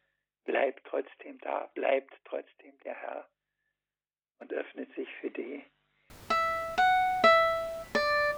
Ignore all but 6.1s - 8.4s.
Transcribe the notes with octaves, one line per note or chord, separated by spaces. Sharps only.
E5
F#5
E5
D5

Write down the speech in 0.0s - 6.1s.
Bleibt trotzdem da, bleibt trotzdem der Herr und öffnet sich für die,